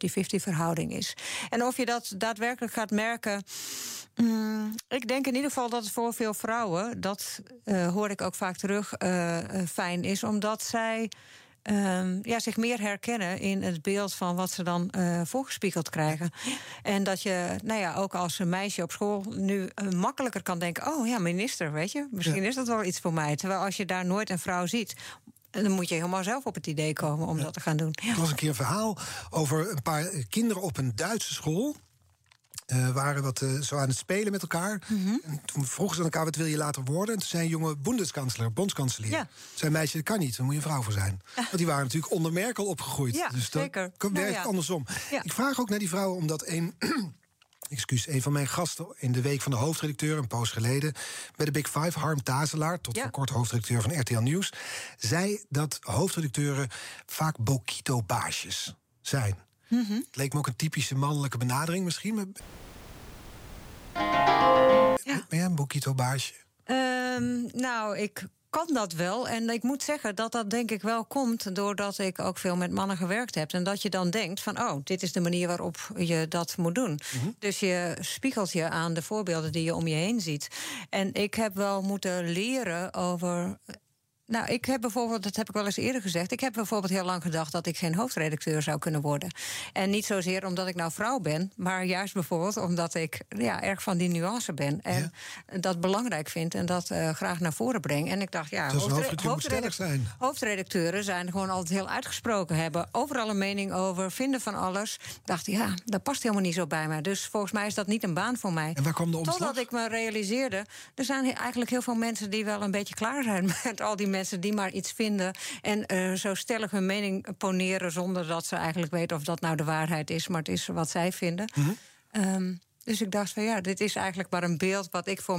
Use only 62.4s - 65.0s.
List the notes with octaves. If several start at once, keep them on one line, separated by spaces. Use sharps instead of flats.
G#3 D#4 F4
C#3 A3 D#5 F5
C#4 E4 F4 G4 G#4 A#4
C4
C3
G#3 A3